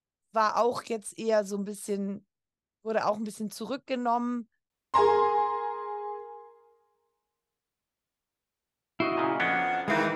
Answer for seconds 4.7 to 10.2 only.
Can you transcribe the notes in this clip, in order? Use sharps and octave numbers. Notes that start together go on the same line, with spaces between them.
G#4 A#4 G#5 A#5 C6
E4 F#4 C5 D#5
A#2 C#3
F2 B3 C#4 D4 F#5
D#3 E3 G#3 F5 G6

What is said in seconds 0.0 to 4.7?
war auch jetzt eher so ein bisschen wurde auch ein bisschen zurückgenommen.